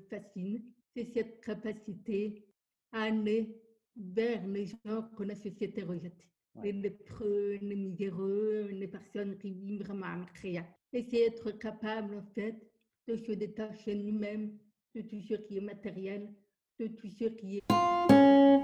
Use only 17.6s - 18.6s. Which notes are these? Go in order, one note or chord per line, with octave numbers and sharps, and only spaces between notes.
F4
C#4